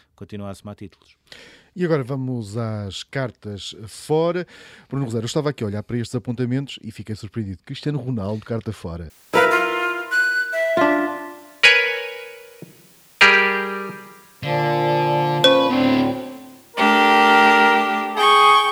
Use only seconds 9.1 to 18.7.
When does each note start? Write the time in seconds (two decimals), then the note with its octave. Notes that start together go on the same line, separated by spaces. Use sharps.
9.34 E4 A#4 B4 F5
9.51 F4
10.11 F#6
10.53 E5
10.77 D4 F4
11.63 A#4 B4 C#5 G#5
13.21 G3 G4 G#4 A#4
14.43 A#2 D3 F3
15.44 C#4 B4 C5
15.70 D2 A2 B3 C4 D4
16.76 A3 D4 G4 A#4
18.16 G#4 G5 C#6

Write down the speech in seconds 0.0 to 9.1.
continua a somar títulos. E agora vamos às cartas fora. Bruno Rosário, eu estava aqui a olhar para estes apontamentos e fiquei surpreendido. Cristiano Ronaldo, carta fora.